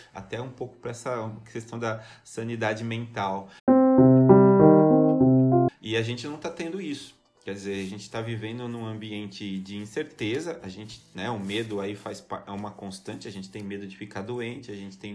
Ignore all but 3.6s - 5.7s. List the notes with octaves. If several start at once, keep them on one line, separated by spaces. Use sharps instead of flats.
C4
C3
G3
D#3
C4
C3
F4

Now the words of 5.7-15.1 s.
E a gente não está tendo isso. Quer dizer, a gente está vivendo num ambiente de incerteza, a gente, né, o medo aí faz é uma constante, a gente tem medo de ficar doente, a gente tem